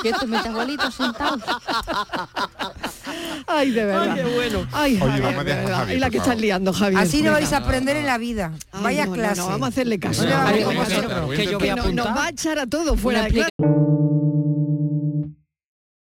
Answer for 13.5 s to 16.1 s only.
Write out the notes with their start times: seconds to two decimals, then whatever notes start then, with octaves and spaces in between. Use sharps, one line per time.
13.59 D3 D#3 D4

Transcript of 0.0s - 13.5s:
Que estos metabolitos sentados. Ay, de verdad. Ay, qué bueno. Ay, Oye, Javier, vamos a de dejar a verdad. Javier, Y la que estás liando, Javier. Así no vais a aprender en la vida. Ay, Vaya no, clase. No, vamos a hacerle caso. Javier, que yo voy a nos va a echar a todos fuera Una de clase.